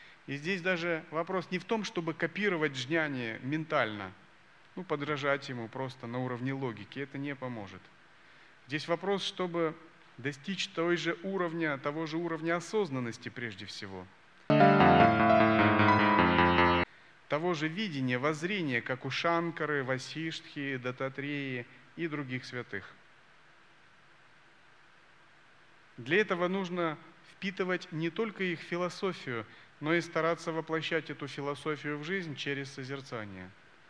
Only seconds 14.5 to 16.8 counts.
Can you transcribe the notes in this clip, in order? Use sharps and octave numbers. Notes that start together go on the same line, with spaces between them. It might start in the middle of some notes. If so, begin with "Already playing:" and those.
Already playing: D3 A3 D#5
G3 F5
F2 F#5
A2 F5
A2
E5
A2
G#2
G#2
B5
G#2
F2
F2
F2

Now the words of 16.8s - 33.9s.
того же видения, воззрения, как у Шанкары, Васиштхи, Дататреи и других святых. Для этого нужно впитывать не только их философию, но и стараться воплощать эту философию в жизнь через созерцание.